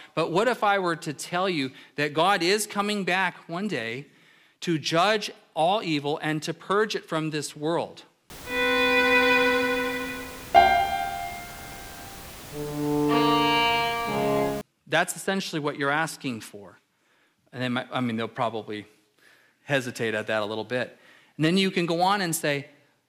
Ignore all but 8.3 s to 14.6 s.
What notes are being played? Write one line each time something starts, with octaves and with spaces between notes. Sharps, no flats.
C4 B4
F5 G5
D3
A#3
C#3 F3 G#3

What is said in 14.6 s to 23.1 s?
That's essentially what you're asking for. And they might, I mean, they'll probably hesitate at that a little bit. And then you can go on and say,